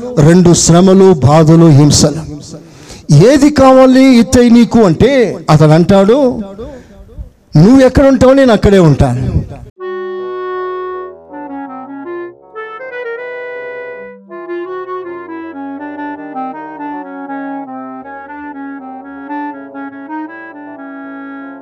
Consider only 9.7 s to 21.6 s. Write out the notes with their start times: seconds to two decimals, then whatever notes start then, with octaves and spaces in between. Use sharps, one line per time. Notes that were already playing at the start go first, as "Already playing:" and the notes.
9.79 G3 F#4
10.17 B2
10.54 E2
10.92 E2
11.29 F#3 D4
11.48 C#4
11.67 B2 C4
11.86 C#4
12.04 C#2 F4
12.42 F#3
12.54 A4
12.79 D#3 C5
12.91 B4
13.05 A#4
13.16 C3 B4
13.54 C#2
13.91 G3
14.28 E3 F4
14.48 F4
14.66 C3 F#4
14.85 F#4
15.03 F#2 F4
15.28 E4
15.41 F#2
15.53 C#4
15.78 G3 D4
15.97 D4
16.16 D#3 D4
16.35 C4
16.53 C2 D#4
16.78 D4
16.91 F#3
17.04 C#4
17.28 D#3 C#4
17.65 C3 C4
18.02 D#2 C#4
18.27 D4
18.40 D#2
18.54 C#4
18.78 F#3 C4
19.03 C#4
19.15 C#3
19.28 D4
19.53 A2 C#4
19.72 C#4
19.90 A2 C#4
20.08 D#4
20.27 G3 E4
20.53 D4
20.65 E3
20.78 C#4
21.02 A2
21.40 F3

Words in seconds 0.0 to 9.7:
రెండు శ్రమలు బాధలు హింసలు. ఏది కావాలి ఇత్తై నీకు అంటే అతను అంటాడు నువ్వు ఎక్కడ ఉంటావు నేను అక్కడే ఉంటాను.